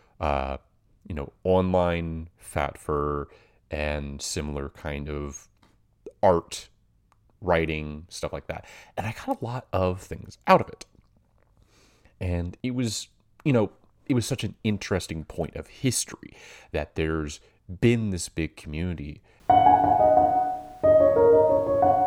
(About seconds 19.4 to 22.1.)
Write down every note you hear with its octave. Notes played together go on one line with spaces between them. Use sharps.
F#5
G#5
F#5
D#5
F#5
D#5
C#5
A#4
D#5
C#5
C#5
F#5